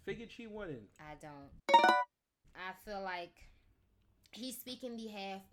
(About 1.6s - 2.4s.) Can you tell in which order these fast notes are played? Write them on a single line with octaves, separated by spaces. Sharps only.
C#5 A#5 D5 F#5 B5